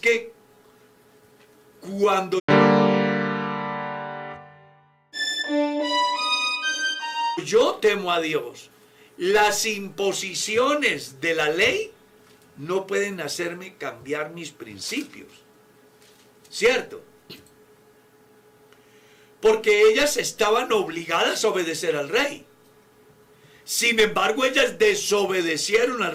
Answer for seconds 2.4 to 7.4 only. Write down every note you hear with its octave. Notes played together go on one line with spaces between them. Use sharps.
D3 G3 A#3
A6
D4
B5
D#6
G6
A#5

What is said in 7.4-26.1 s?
yo temo a Dios, las imposiciones de la ley no pueden hacerme cambiar mis principios. ¿Cierto? Porque ellas estaban obligadas a obedecer al rey. Sin embargo, ellas desobedecieron al